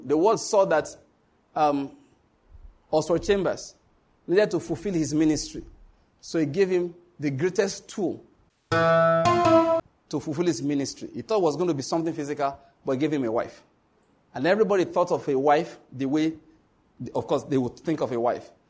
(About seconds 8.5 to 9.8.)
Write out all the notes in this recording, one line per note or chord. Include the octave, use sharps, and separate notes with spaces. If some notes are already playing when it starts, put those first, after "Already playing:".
E3
F4
E4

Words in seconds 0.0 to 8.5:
The world saw that um, Oswald Chambers needed to fulfill his ministry. So he gave him the greatest tool